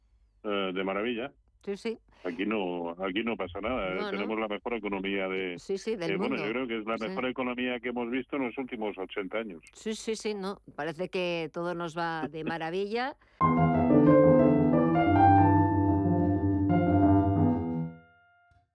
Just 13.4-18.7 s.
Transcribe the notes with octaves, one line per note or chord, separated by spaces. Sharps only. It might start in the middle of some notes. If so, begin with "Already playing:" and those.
E2 C6
E2 F5
E2 E5
D3 D5
D3 C5
E2
D3 E5
E2
E3 D5
E3
F5
G2
G5
G2
E3 A5
E3
G2
G2
F3
G2
G2
G2
F3 F5
G2
G2
G2
E2
E2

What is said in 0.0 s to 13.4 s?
eh, de maravilla. Sí, sí. Aquí no, aquí no pasa nada. ¿eh? No. Tenemos la mejor economía de. Sí, sí, del eh, bueno, mundo. yo creo que es la Sí. mejor economía que hemos visto en los últimos 80 años. Sí, sí, sí, no. Parece que todo nos va de maravilla.